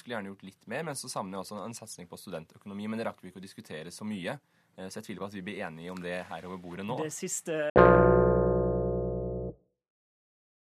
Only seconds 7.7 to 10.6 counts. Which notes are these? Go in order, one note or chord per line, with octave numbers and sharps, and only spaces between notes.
B1 F3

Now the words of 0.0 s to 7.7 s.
skulle gjerne gjort litt mer, men så savner jeg også en satsing på studentøkonomi. Men det rakk vi ikke å diskutere så mye. Eh, så jeg tviler på at vi blir enige om det her over bordet nå. Det siste